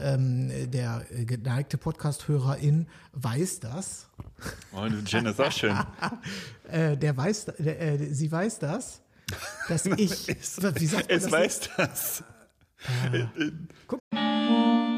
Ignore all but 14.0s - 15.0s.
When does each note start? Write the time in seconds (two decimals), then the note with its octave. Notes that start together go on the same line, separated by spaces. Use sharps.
14.12 A3 D4 G#5
14.45 A#3